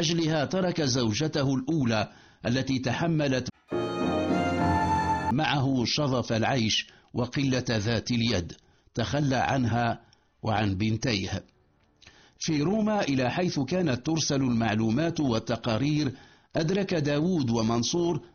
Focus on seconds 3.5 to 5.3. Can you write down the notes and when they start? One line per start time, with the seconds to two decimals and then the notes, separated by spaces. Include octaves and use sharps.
3.71 A#2 F3 A3 C#4 F4 D#5
4.01 F#2 D#3 A3 C4 F4
4.30 F#2 F3 C4 F5
4.60 F1 D#2 C#3 A5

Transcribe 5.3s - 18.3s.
معه شظف العيش وقلة ذات اليد تخلى عنها وعن بنتيه. في روما إلى حيث كانت ترسل المعلومات والتقارير أدرك داود ومنصور